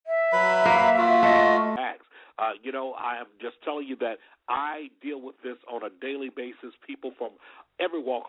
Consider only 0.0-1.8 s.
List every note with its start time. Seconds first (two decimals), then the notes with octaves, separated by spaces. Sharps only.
0.07 E5
0.33 F#3 B4 B5
0.66 A#3
0.98 F4 F#4
1.23 A3 D#5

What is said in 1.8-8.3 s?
ask. Uh, you know, I am just telling you that I deal with this on a daily basis. People from every walk